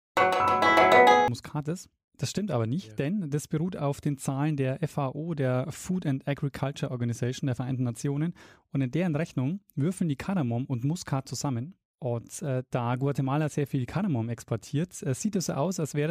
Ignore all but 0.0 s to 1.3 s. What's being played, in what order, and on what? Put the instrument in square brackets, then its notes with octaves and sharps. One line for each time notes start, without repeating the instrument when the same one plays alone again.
[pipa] F#3 [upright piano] C#6 F#6
[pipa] F#3
[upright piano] B5 E6
[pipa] F#3
[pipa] E4 [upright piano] G#5 C#6
[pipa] F#3 [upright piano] E5 G#5
[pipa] B3 [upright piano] B4 E5
[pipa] G#4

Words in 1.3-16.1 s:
Muskat ist. Das stimmt aber nicht, ja. denn das beruht auf den Zahlen der FAO, der Food and Agriculture Organization der Vereinten Nationen. Und in deren Rechnung würfeln die Kardamom und Muskat zusammen. Und äh, da Guatemala sehr viel Kardamom exportiert, äh, sieht es so aus, als wäre